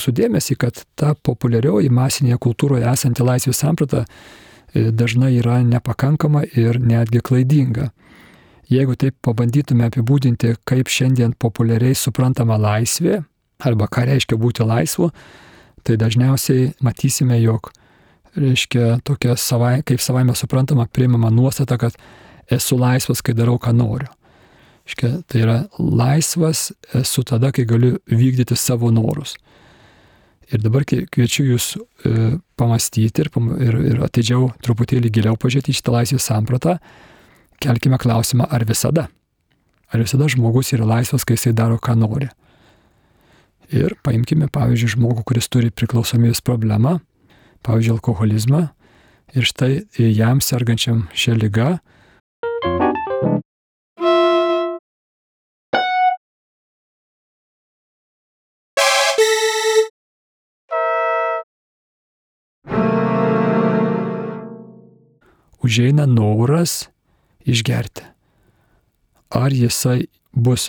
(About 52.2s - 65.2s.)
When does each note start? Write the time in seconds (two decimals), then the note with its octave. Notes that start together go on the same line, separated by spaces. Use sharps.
52.43 A#4
52.62 F2 F4 C#5 C6
52.79 B3 D4 D#4 F#4 G4 G#5
52.95 A5
53.07 G4 C5
53.22 C3 E3 G3 G#3 D4
54.00 F4 E5
55.75 F#5
58.77 C#5 E5 G5 G#5 C6 D6
59.18 A4 A#6 B6
60.72 A#4 C5 E5
62.68 C3 D#3 F#3 A3 A#3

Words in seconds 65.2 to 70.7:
užeina noras išgerti. Ar jisai bus